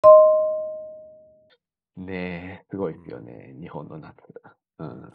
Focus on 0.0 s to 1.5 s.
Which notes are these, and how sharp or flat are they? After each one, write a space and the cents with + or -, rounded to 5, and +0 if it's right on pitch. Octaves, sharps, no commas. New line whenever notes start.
D#5 +0 C6 +0